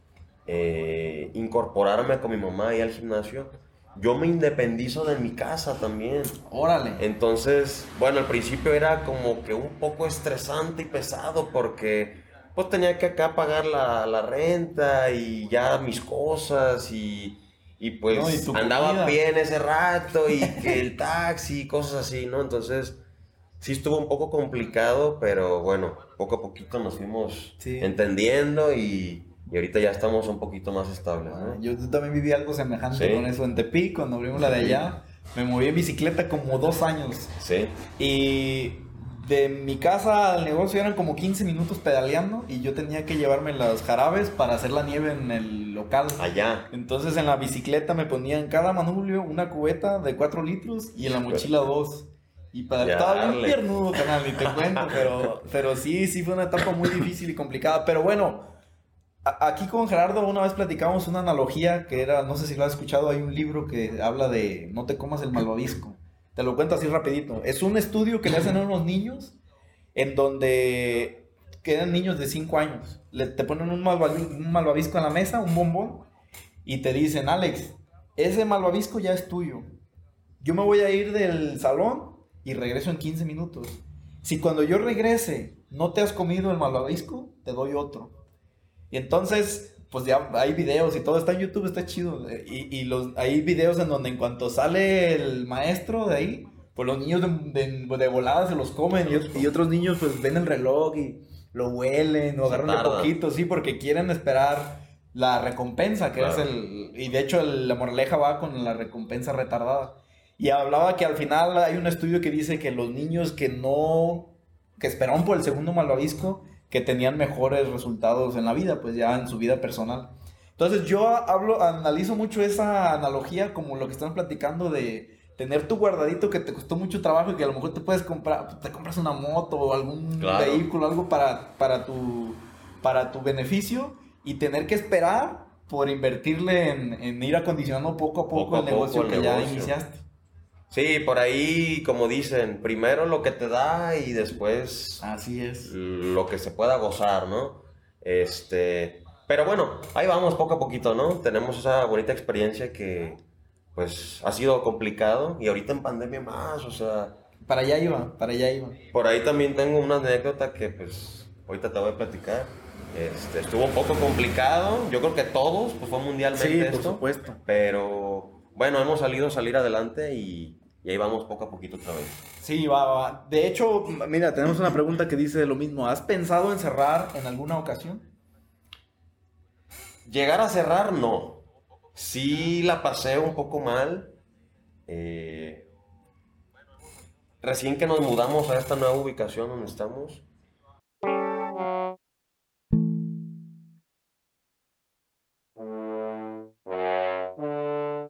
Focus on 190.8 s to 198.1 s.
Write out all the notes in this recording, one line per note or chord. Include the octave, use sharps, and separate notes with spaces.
G3 C#4 G4 A4
F#3 F5
E3 A3
A2
F#2
D3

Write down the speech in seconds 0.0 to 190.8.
eh, incorporarme con mi mamá ahí al gimnasio, yo me independizo de mi casa también. Órale. Entonces, bueno, al principio era como que un poco estresante y pesado porque pues tenía que acá pagar la, la renta y ya mis cosas y, y pues No, y andaba comida. a pie en ese rato y que el taxi, cosas así, ¿no? Entonces sí estuvo un poco complicado, pero bueno, poco a poquito nos fuimos Sí. entendiendo y, y ahorita ya estamos un poquito más estables, ¿no? Yo también viví algo semejante Sí. con eso en Tepic, cuando abrimos la de allá. Me moví en bicicleta como dos años. Sí, Y de mi casa al negocio eran como 15 minutos pedaleando y yo tenía que llevarme las jarabes para hacer la nieve en el local. allá. Entonces en la bicicleta me ponía en cada manubrio una cubeta de 4 litros y en la mochila dos. Y para estaba bien piernudo, canal, ni te cuento, pero, pero sí, sí fue una etapa muy difícil y complicada. Pero bueno, aquí con Gerardo una vez platicamos una analogía que era, no sé si lo has escuchado, hay un libro que habla de no te comas el malvavisco. Te lo cuento así rapidito. Es un estudio que le hacen a unos niños en donde quedan niños de 5 años. Le, te ponen un, un malvavisco en la mesa, un bombón, y te dicen, Alex, ese malvavisco ya es tuyo. Yo me voy a ir del salón y regreso en 15 minutos. Si cuando yo regrese no te has comido el malvavisco, te doy otro. Y entonces, pues ya hay videos y todo está en YouTube, está chido. Y, y los, hay videos en donde en cuanto sale el maestro de ahí, pues los niños de, de, de volada se los comen y, ot- y otros niños pues ven el reloj y lo huelen o agarran de tardan. poquito, sí, porque quieren esperar la recompensa, que Claro. es el... Y de hecho el- la moraleja va con la recompensa retardada. Y hablaba que al final hay un estudio que dice que los niños que no... que esperaron por el segundo malvavisco, que tenían mejores resultados en la vida, pues ya en su vida personal. Entonces yo hablo, analizo mucho esa analogía como lo que estamos platicando de tener tu guardadito que te costó mucho trabajo y que a lo mejor te puedes comprar, te compras una moto o algún Claro. vehículo, algo para, para, tu, para tu beneficio y tener que esperar por invertirle en, en ir acondicionando poco a poco, el negocio poco el que ya iniciaste. Sí, por ahí, como dicen, primero lo que te da y después Así es. lo que se pueda gozar, ¿no? Este, pero bueno, ahí vamos poco a poquito, ¿no? Tenemos esa bonita experiencia que, pues, ha sido complicado y ahorita en pandemia más, o sea, Para allá iba, para allá iba. por ahí también tengo una anécdota que, pues, ahorita te voy a platicar. Este, estuvo un poco complicado, yo creo que todos, pues fue mundialmente Sí, por esto, supuesto. pero bueno, hemos salido salir adelante y, y ahí vamos poco a poquito otra vez. Sí, va, va. De hecho, mira, tenemos una pregunta que dice lo mismo. ¿Has pensado en cerrar en alguna ocasión? Llegar a cerrar, no. Sí la pasé un poco mal. Eh, recién que nos mudamos a esta nueva ubicación donde estamos.